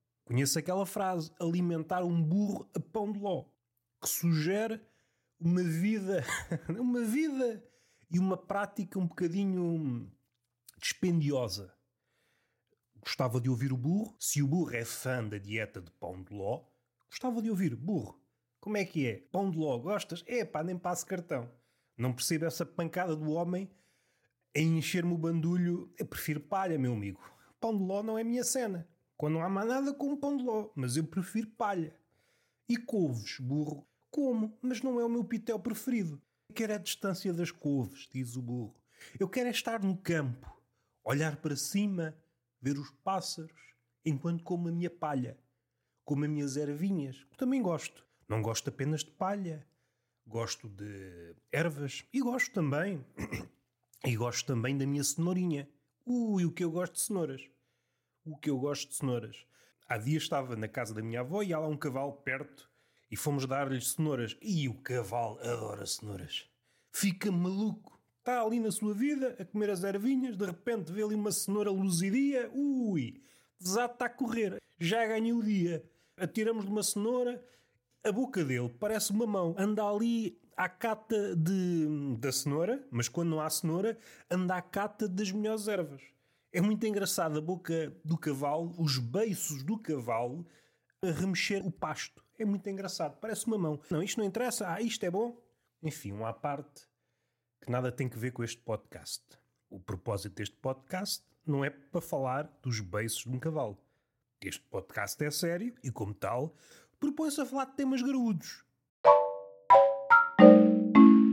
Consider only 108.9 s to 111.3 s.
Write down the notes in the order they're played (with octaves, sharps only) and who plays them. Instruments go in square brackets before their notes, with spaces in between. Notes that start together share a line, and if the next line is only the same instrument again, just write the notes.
[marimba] B4 D5 E5 A5 B5 C#6
C#5 E5 G5 B5
A#5 E6 F6
G3 A3 D#4 A#4 C5 D5
A3 C#4 E4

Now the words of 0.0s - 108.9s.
Conheço aquela frase: alimentar um burro a pão de ló, que sugere uma vida, uma vida e uma prática um bocadinho dispendiosa. Gostava de ouvir o burro. Se o burro é fã da dieta de pão de ló, gostava de ouvir burro. Como é que é? Pão de ló, gostas? É pá, nem passo cartão. Não percebo essa pancada do homem em encher-me o bandulho. Eu prefiro palha, meu amigo. Pão de ló não é minha cena. Quando não há mais nada, como pão de ló. Mas eu prefiro palha. E couves, burro? Como, mas não é o meu pitel preferido. Quero a distância das couves, diz o burro. Eu quero é estar no campo, olhar para cima, ver os pássaros, enquanto como a minha palha, como as minhas ervinhas, que também gosto. Não gosto apenas de palha gosto de ervas e gosto também. e gosto também da minha cenourinha. Ui, o que eu gosto de cenouras. O que eu gosto de cenouras. Há dias estava na casa da minha avó e há lá um cavalo perto e fomos dar-lhe cenouras. E o cavalo adora cenouras. Fica maluco. Está ali na sua vida a comer as ervinhas, de repente vê ali uma cenoura luzidia. Ui, desata a correr. Já ganhei o dia. Atiramos de uma cenoura a boca dele parece uma mão. Anda ali à cata de, da cenoura, mas quando não há cenoura, anda à cata das melhores ervas. É muito engraçado a boca do cavalo, os beiços do cavalo a remexer o pasto. É muito engraçado, parece uma mão. Não, isto não interessa, ah, isto é bom. Enfim, uma parte que nada tem que ver com este podcast. O propósito deste podcast não é para falar dos beiços de um cavalo. Este podcast é sério e, como tal, propõe-se a falar de temas graúdos,